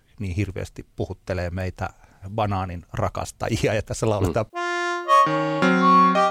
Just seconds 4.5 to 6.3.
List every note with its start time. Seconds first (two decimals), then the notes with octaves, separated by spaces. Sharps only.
4.55 F4
5.07 C#5 D#5
5.26 D#3 C#4
5.62 F#3 C4 F6
5.81 C#6
6.15 G4 D#5